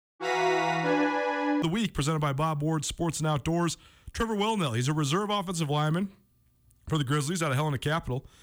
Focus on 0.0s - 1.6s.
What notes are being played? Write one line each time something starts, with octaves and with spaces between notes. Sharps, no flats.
E3 F#4 F5 A#5 B6 D#7
D4 B4 G#5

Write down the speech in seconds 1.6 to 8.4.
the Week presented by Bob Ward Sports and Outdoors. Trevor Wellnell, he's a reserve offensive lineman for the Grizzlies out of Helena Capital,